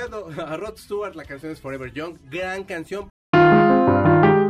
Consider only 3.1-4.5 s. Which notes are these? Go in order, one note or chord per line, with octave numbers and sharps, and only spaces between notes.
D#3 F4
G#3
C4
G2
D#3 F4
G#3 G4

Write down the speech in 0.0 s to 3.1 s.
escuchando a Rod Stewart, la canción es Forever Young. Gran canción.